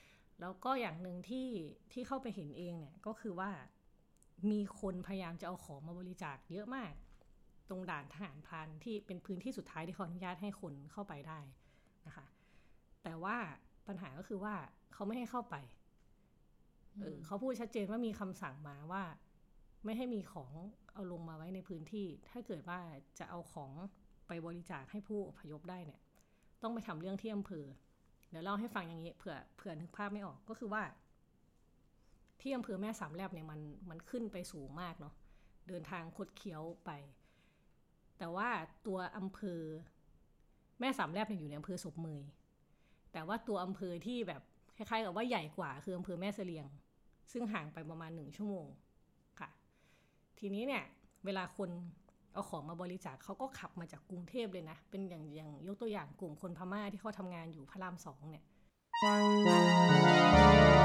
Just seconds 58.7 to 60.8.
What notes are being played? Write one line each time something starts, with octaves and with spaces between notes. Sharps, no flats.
A#5
G#3 B5
F3 A#5
D3 F#5
F5
D#5
D2 D5